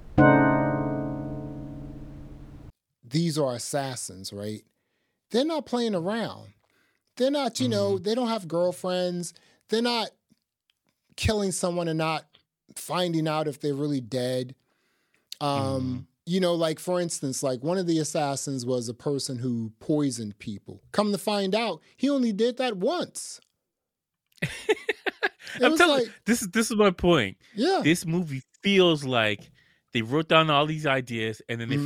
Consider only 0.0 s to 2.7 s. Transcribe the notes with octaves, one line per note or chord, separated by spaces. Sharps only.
C#3 A3 D4 D#4 C5 F#5